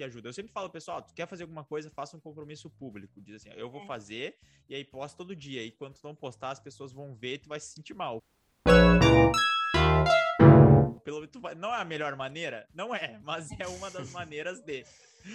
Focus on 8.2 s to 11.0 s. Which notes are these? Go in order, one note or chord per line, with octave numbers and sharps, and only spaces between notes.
A#1 B4 C#5 E6
C#2 A#2 E3 A#5 D6
E6 G#6
D#2 F4 E5 B5
E5 F5
D2 G2 A#2 C#3 E3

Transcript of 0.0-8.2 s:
ajuda? Eu sempre falo, pessoal, tu quer fazer alguma coisa, faça um compromisso público. Diz assim, eu vou é. fazer e aí posta todo dia. E quando tu não postar, as pessoas vão ver e tu vai se sentir mal.